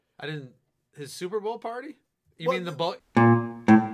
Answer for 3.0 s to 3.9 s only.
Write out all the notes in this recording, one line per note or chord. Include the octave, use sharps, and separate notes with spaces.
A#2
A2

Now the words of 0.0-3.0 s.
I didn't. His Super Bowl party? You Well, mean the boat?